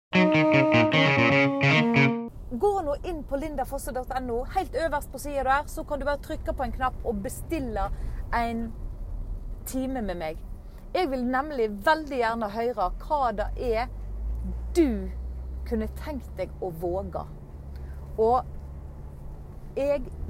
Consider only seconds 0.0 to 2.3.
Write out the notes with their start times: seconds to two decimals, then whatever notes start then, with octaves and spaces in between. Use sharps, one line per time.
0.15 F#3 D#4
0.34 D#3
0.54 C#3
0.74 A#2
0.93 D#3 C#4
1.06 C#3
1.18 A#2
1.32 C#3
1.63 C#3
1.70 D#3 A#3
1.96 C#3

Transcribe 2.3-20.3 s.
Gå nå inn på lindafosse.no. Helt øverst på sida der så kan du bare trykke på en knapp og bestille en time med meg. Jeg vil nemlig veldig gjerne høre hva det er du kunne tenkt deg å våge. Og jeg